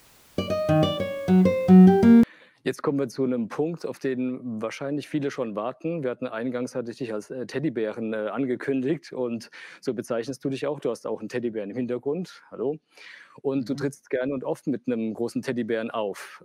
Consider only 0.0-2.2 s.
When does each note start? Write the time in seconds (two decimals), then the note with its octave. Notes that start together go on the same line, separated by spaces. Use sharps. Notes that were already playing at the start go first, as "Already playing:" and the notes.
0.38 D5
0.50 D#5
0.69 D#3
0.83 D5
1.00 C#5
1.28 F#3
1.45 C5
1.68 F#3
1.87 G4
2.03 A#3